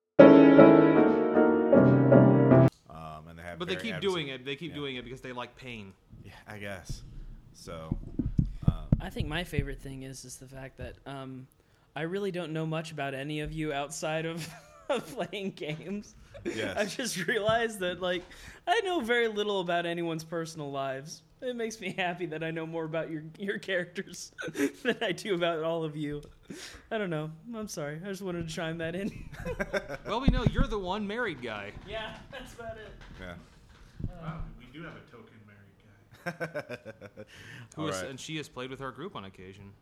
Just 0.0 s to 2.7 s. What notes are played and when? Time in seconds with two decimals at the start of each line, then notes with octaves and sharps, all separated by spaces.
0.19 D#3 G#3 C#4 E4 A4
0.57 D#3 G#3 C#4 E4 A4
0.95 A#3 D#4 F#4 A4
1.34 A#3 D#4 F#4 A4
1.72 C3 D#3 G3 A#3 C#4
2.12 C3 D#3 G3 A#3 C#4
2.51 C3 E3